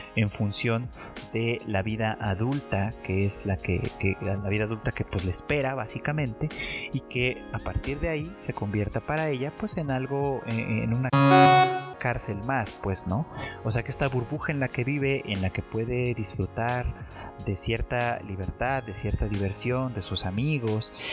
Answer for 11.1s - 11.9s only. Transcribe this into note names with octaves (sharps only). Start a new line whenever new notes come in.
C#3
F#4